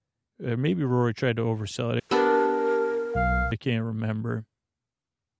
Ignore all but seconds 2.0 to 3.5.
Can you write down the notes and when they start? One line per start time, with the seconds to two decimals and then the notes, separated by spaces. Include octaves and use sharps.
2.11 B3 D4 G4 A#4 A5
3.15 B1 F5